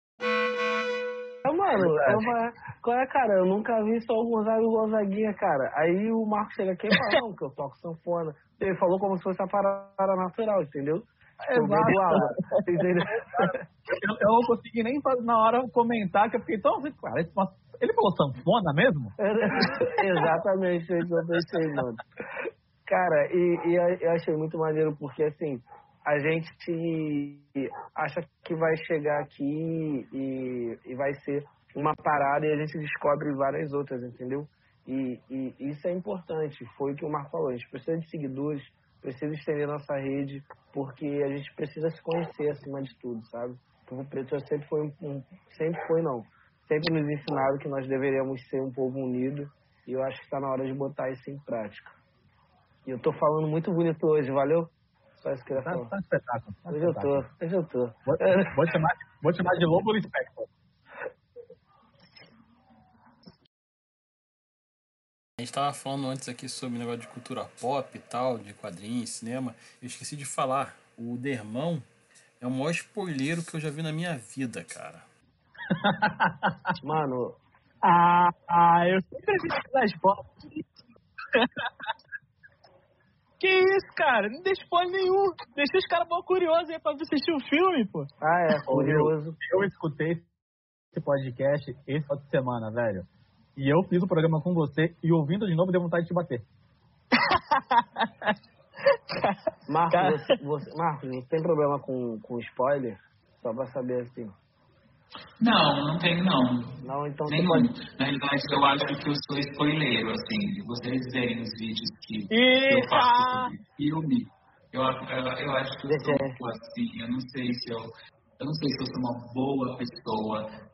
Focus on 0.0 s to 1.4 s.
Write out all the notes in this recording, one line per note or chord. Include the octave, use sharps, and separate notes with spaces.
A3 B4
A3 B4